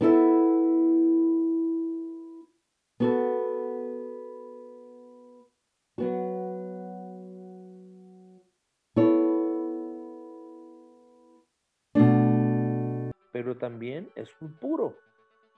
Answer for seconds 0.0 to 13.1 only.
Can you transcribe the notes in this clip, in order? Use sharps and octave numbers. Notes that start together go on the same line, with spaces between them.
B3 E4 A4 E5
B3 F#4 A4
F#3 B3 F#4
B3 E4 A4 C#5
B2 A3 D4